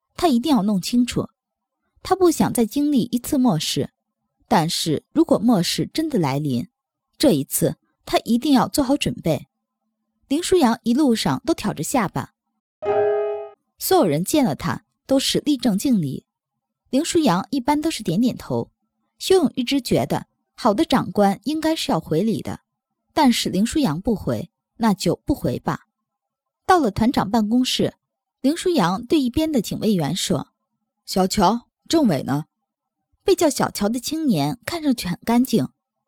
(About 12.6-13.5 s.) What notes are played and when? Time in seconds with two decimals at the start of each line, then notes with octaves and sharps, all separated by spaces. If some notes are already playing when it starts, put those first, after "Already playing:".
12.82 D#5
12.85 G#4
12.89 G5
12.92 E5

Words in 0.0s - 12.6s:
他一定要弄清楚。他不想再经历一次末世，但是如果末世真的来临，这一次他一定要做好准备。林舒扬一路上都挑着下巴，